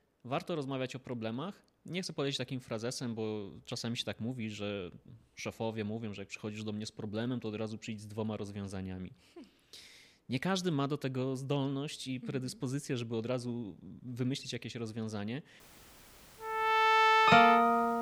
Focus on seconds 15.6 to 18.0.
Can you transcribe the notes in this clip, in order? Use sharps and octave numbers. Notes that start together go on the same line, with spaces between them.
A4
A#3 D#6